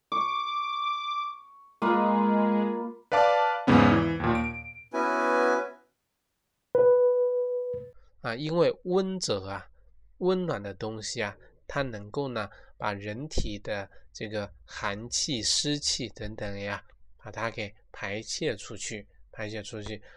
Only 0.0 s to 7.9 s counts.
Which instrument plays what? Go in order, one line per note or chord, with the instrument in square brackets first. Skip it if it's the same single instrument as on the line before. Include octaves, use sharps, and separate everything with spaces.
[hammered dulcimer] C#6 [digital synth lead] D6
[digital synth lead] G#3 [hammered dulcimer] A#3 F4 B4
[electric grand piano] B4 D5 F5 A5 D6
E2 G#2 C#3 B3 C#4
E3
D#2 A#2
D7
[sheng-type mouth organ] B3 C#4 E4 F#4 B4 G#5
[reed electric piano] B4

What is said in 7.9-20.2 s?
啊，因为温者啊，温暖的东西啊，它能够呢把人体的这个寒气、湿气等等呀，把它给排泄出去，排泄出去，